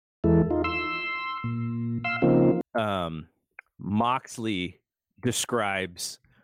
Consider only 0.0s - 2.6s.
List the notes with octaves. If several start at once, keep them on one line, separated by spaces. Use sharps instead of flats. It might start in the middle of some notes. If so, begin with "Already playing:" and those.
E2 E3 G#3 E4 A4
D#4 F4
C6 E6
A#2
F5 C6 E6
C#3 F3 A#3 C4 D#4 F4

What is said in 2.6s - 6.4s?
um, Moxley describes